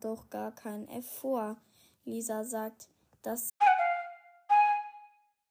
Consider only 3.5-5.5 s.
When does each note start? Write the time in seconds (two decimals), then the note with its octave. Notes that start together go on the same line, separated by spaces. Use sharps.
3.61 G#5
3.67 F#5
3.79 F5
4.50 G#5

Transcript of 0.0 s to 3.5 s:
doch gar kein F vor. Lisa sagt, das